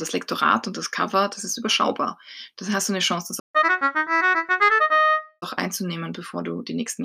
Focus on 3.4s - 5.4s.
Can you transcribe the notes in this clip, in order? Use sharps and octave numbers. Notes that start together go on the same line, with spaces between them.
D#5
E4
F#4
C#4
D#4
E4
F#4
E4
F#4
G#4
A4
D#5
D#5